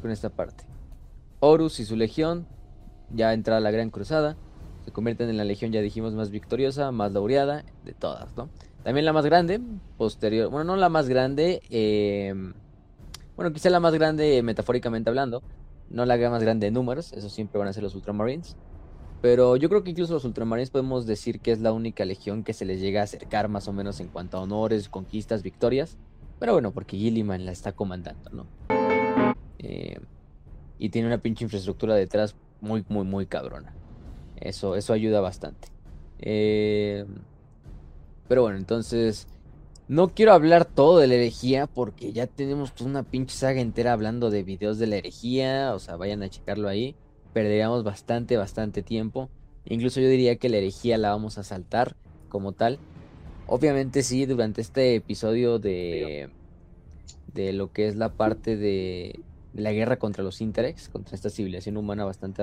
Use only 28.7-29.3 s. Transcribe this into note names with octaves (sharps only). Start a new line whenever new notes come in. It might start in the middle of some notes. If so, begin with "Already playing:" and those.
Already playing: B2 G#3 C4 A4
A4
B2 G#3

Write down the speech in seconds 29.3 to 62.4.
Eh, y tiene una pinche infraestructura detrás muy, muy, muy cabrona. Eso, eso ayuda bastante. Eh, pero bueno, entonces. No quiero hablar todo de la herejía porque ya tenemos una pinche saga entera hablando de videos de la herejía. O sea, vayan a checarlo ahí. Perderíamos bastante, bastante tiempo. Incluso yo diría que la herejía la vamos a saltar como tal. Obviamente sí, durante este episodio de, de lo que es la parte de, la guerra contra los Interex, contra esta civilización humana bastante